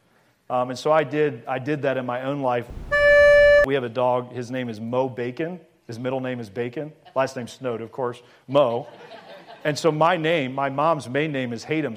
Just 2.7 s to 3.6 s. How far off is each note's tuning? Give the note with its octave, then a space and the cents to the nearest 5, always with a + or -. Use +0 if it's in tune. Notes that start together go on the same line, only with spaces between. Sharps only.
D5 -15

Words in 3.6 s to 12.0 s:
We have a dog, his name is Mo Bacon. His middle name is Bacon. Last name Snowed, of course. Mo. And so my name, my mom's main name is Hainham.